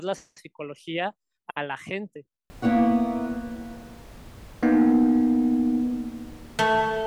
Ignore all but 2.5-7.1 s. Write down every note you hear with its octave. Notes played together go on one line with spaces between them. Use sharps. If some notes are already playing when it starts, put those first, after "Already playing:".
A#3 B3 E4 C#5 F#5
A#3 B3 D#4
A3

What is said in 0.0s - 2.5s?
la psicología a la gente.